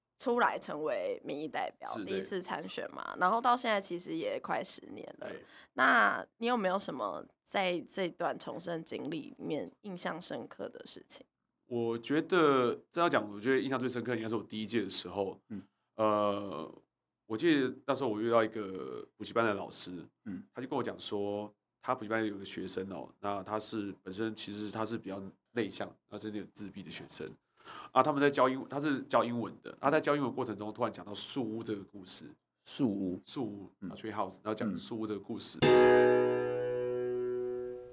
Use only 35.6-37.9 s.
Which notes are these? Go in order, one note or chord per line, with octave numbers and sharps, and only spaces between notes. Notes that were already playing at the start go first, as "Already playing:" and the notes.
B2 D#4 G#4 A5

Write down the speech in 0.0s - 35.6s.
出来成为民意代表，第一次参选嘛，然后到现在其实也快十年了。那你有没有什么在这段重生经历里面印象深刻的事情？我觉得这要讲，我觉得印象最深刻应该是我第一届的时候，嗯，呃，我记得那时候我遇到一个补习班的老师，嗯，他就跟我讲说，他补习班有个学生哦，那他是本身其实他是比较内向，他是那种自闭的学生，啊，他们在教英，他是教英文的，他在教英文过程中突然讲到树屋这个故事，树屋，树屋，啊，tree house，然后讲树屋这个故事。